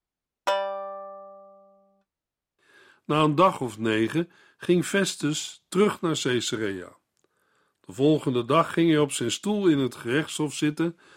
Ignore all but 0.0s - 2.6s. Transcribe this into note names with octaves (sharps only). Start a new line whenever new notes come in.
G3 D5